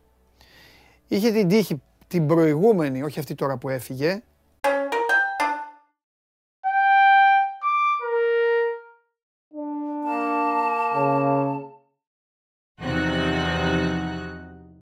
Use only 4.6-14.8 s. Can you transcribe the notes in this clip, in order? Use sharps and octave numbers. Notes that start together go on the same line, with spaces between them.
C#4
A#4
G5
D4
G5
D6
A#4
D4
A#3 A5
C#3
E2 C3 F3 D#4 F#4 F#6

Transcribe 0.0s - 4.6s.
Είχε την τύχη την προηγούμενη, όχι αυτή τώρα που έφυγε,